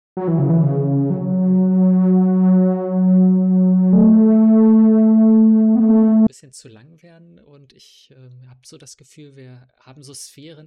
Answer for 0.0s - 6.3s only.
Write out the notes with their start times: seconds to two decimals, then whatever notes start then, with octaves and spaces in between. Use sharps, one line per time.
0.17 F#3
0.28 E3
0.39 C#3
0.50 E3
0.63 C#3
1.10 F#3
3.93 A3
5.76 B3
5.80 A3